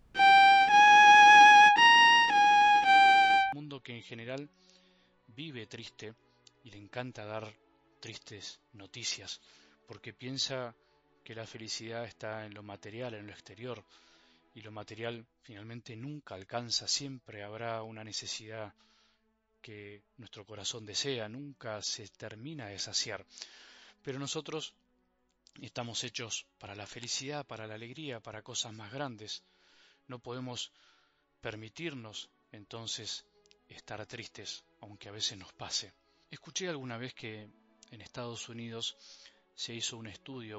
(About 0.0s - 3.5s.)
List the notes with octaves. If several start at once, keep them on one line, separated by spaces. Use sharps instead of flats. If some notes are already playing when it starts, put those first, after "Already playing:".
G5
G#5
A#5
G#5
G5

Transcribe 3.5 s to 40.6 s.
mundo que en general vive triste y le encanta dar tristes noticias, porque piensa que la felicidad está en lo material, en lo exterior, y lo material finalmente nunca alcanza, siempre habrá una necesidad que nuestro corazón desea, nunca se termina de saciar. Pero nosotros Estamos hechos para la felicidad, para la alegría, para cosas más grandes. No podemos permitirnos entonces estar tristes, aunque a veces nos pase. Escuché alguna vez que en Estados Unidos se hizo un estudio